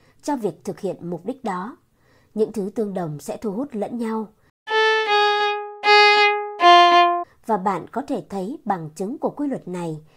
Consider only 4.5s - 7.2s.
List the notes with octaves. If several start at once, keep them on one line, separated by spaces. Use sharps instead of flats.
A4
G#4
G#4
F4